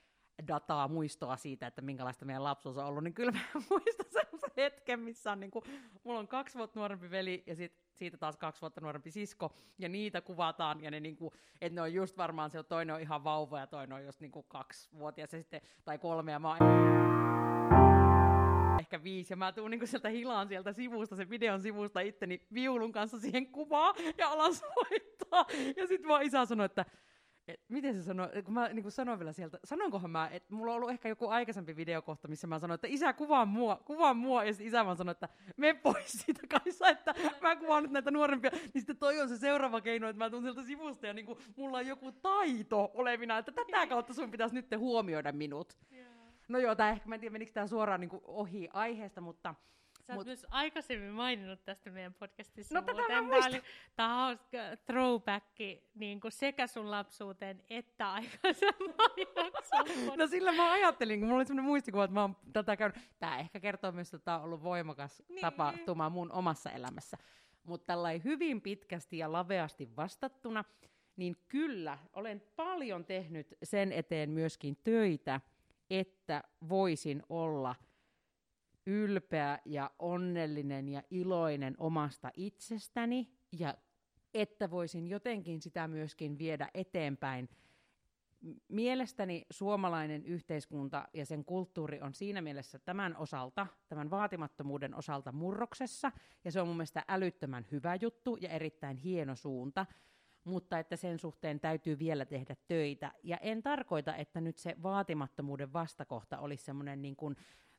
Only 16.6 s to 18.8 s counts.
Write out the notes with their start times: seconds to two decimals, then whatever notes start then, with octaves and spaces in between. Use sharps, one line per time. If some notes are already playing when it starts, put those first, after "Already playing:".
Already playing: A#2 F3 A#3 D#4
17.71 F2 C3 G3 C4 G4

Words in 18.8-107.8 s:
ehkä viisi, ja mä tuun niin kuin sieltä hilaan sieltä sivusta, sen videon sivusta itteni viulun kanssa siihen kuvaan, ja alan soittaa, ja sitten vaan isä sanoi, että et, miten se sanoi, kun mä niin sanoin vielä sieltä, sanoinkohan mä, että mulla on ollut ehkä joku aikaisempi videokohta, missä mä sanoin, että isä kuvaa mua, kuvaa mua, ja isä vaan sanoi, että me pois siitä kanssa, että mä kuvaan nyt näitä nuorempia, niin sitten toi on se seuraava keino, että mä tuun sieltä sivusta, ja niin kuin, mulla on joku taito olevina, että tätä kautta sun pitäisi nyt huomioida minut. No joo, tää ehkä, mä en tiedä menikö tämä suoraan niin ohi aiheesta, mutta Sä Mut- myös aikaisemmin maininnut tästä meidän podcastissa. No tätä mä muistan. Tää on throwback niin kuin sekä sun lapsuuteen että aikaisemman jakson. No sillä mä ajattelin, kun mulla oli semmoinen muistikuva, että mä oon tätä käynyt. Tää ehkä kertoo myös, että tää on ollut voimakas niin. tapahtuma mun omassa elämässä. Mutta tällä hyvin pitkästi ja laveasti vastattuna, niin kyllä, olen paljon tehnyt sen eteen myöskin töitä, että voisin olla ylpeä ja onnellinen ja iloinen omasta itsestäni. Ja että voisin jotenkin sitä myöskin viedä eteenpäin. Mielestäni suomalainen yhteiskunta ja sen kulttuuri on siinä mielessä tämän osalta, tämän vaatimattomuuden osalta murroksessa, ja se on mun mielestä älyttömän hyvä juttu ja erittäin hieno suunta, mutta että sen suhteen täytyy vielä tehdä töitä. Ja en tarkoita, että nyt se vaatimattomuuden vastakohta olisi semmoinen niin kuin